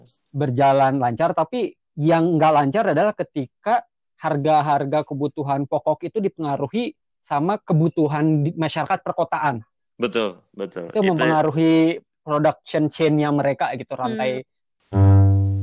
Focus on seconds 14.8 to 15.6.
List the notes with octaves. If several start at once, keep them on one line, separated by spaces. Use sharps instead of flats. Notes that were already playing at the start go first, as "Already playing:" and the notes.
G2